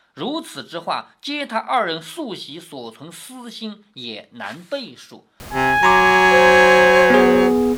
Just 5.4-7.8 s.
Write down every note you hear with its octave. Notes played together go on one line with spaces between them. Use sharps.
C3 G#5
F#3 A#5 C6 D6
C5
B3 G#4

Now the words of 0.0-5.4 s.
如此之话，皆他二人素习所存私心，也难背数。